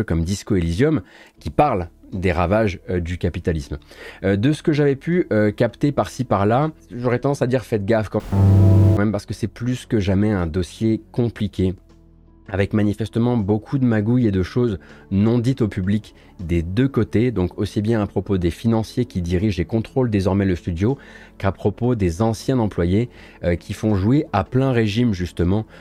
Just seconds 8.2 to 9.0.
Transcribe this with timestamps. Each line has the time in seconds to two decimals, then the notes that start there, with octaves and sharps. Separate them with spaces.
8.32 G2 C#3 F3 A#3 C#4 E4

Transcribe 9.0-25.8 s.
même parce que c'est plus que jamais un dossier compliqué avec manifestement beaucoup de magouilles et de choses non dites au public des deux côtés, donc aussi bien à propos des financiers qui dirigent et contrôlent désormais le studio, qu'à propos des anciens employés euh, qui font jouer à plein régime justement